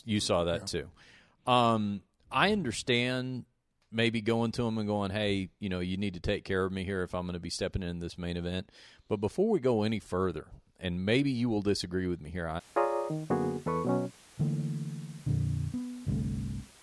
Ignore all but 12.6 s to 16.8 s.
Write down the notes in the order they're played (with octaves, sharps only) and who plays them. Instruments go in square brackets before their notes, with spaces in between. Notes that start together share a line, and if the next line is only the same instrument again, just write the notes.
[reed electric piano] F4 G#4 C#5 D5 A#5 D#6
D#3
F#2 D3 A#3 B3 F#4 G#4
E2 A4 B4 C#6
B2 F#3 C#4
[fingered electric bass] D3 E3 A3 A#3
F2 A#2 D3
B3
G1 C2 D3 A3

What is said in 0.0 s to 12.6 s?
you saw that too. Um, I understand maybe going to him and going, "Hey, you know, you need to take care of me here if I'm going to be stepping in this main event." But before we go any further, and maybe you will disagree with me here, I